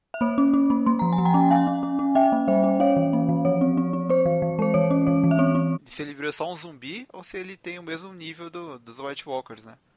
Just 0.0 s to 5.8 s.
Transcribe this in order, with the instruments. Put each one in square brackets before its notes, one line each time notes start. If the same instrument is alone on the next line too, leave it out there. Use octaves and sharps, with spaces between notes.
[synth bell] E5
A#3 C#5
C#4
C#4
A#3
A#3 C6
F3 A#5
G#5
F3
G5 A#5
C#4
C#4 F5 G#5
C#4
C#4
C#4
C#4 E5 G5
A#3
G3 C5 E5
C#4
C#4 C#5 F5
E3
A#3
E3
F3 C#5
C4
C4
C4
C4 C5
E3
E3
G#3 C5
E3 C#5
C#4
E3 C#5
E3
E5
C4 C#5
C4